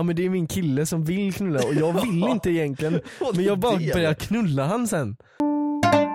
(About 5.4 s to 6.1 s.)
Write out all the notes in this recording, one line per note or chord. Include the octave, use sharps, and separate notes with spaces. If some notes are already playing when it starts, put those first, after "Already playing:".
Already playing: D4
F4
D4